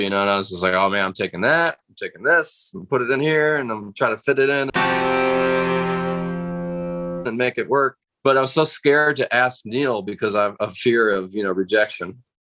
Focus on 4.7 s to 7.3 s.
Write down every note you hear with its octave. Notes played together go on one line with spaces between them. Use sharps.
C3 F3 C4 F#4 G4 A5